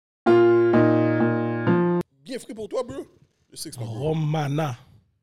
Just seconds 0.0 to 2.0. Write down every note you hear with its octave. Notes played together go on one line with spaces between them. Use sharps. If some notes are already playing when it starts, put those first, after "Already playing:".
A#2 F4
A#2 D#4
A#2
F3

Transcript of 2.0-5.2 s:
bien frit pour toi, bro? Je sais que c'est pas bro. Romana.